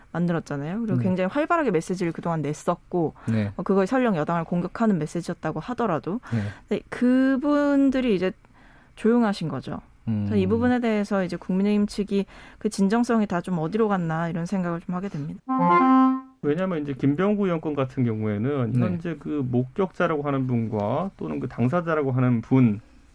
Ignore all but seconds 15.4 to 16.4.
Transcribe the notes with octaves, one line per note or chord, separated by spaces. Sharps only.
C4
F3
F4
C4